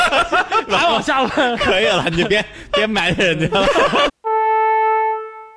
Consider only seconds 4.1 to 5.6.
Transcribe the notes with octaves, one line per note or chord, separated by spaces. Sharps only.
A4